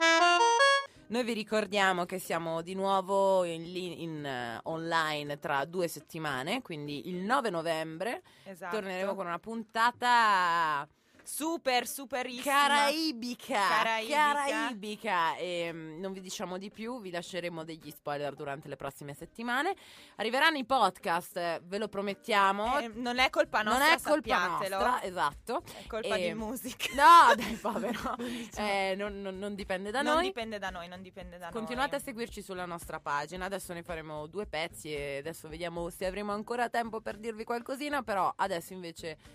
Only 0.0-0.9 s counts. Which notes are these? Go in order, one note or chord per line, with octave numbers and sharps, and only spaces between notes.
E4
F4
A#4
C#5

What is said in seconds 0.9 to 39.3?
Noi vi ricordiamo che siamo di nuovo in, in, eh, online tra due settimane, quindi il 9 novembre Esatto. torneremo con una puntata super, superissima. Caraibica, Caraibica. Caraibica. E, mm, non vi diciamo di più, vi lasceremo degli spoiler durante le prossime settimane. Arriveranno i podcast, ve lo promettiamo. Eh, non è colpa nostra, non è colpa nostra, esatto. È colpa E- di musica. No, dai, povero. Eh, non, non- non dipende da non noi. dipende da noi, non dipende da Continuate a noi. seguirci sulla nostra pagina. Adesso ne faremo due pezzi e adesso vediamo se avremo ancora tempo per dirvi qualcosina. Però adesso invece,